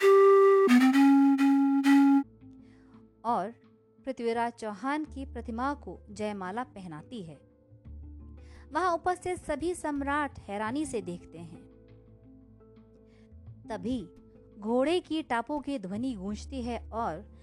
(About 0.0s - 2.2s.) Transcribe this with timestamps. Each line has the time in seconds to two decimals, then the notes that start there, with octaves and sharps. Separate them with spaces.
0.01 G4
0.68 B3
0.80 C4
0.93 C#4
1.38 C#4
1.84 C#4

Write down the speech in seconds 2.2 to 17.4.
और पृथ्वीराज चौहान की प्रतिमा को जयमाला पहनाती है। वहाँ उपस्थित सभी सम्राट हैरानी से देखते हैं। तभी घोड़े की टापों की ध्वनि गूंजती है और